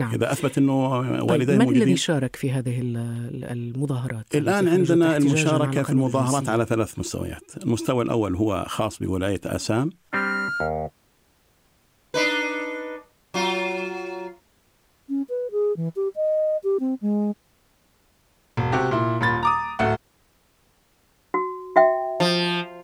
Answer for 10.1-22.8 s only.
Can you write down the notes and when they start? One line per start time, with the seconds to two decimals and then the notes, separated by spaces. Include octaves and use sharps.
10.13 G3 C4 D4 F6
10.60 D#2
12.14 D4 D#4 B4
13.34 F#3 F4
15.09 C#4
15.29 B4
15.52 G#4
15.77 E3
15.96 G4
16.16 D#5
16.64 G4
16.80 C4
17.02 G#3
18.57 E1
18.72 C3 F#4 G4
18.91 A#2 E4
19.21 D#1 A#2 B5 A6
19.43 A#5 D6 D#6
19.79 D1 A3 F#5
21.34 F#4
21.76 F#4 E5 G5
22.20 F3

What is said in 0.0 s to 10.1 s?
نعم. إذا أثبت أنه والديه طيب من الذي شارك في هذه المظاهرات؟ الآن عندنا المشاركة في المظاهرات على ثلاث مستويات. المستوى الأول هو خاص بولاية آسام